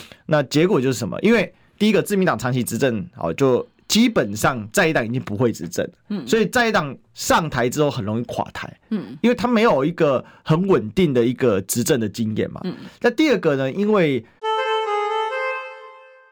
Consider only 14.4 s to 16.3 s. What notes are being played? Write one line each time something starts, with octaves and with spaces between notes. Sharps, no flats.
A4
C5
A4
G#4
A4
C5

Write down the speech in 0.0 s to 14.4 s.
那结果就是什么？因为第一个自民党长期执政，哦就。基本上在野党已经不会执政，嗯，所以在野党上台之后很容易垮台，嗯，因为他没有一个很稳定的一个执政的经验嘛，嗯。那第二个呢，因为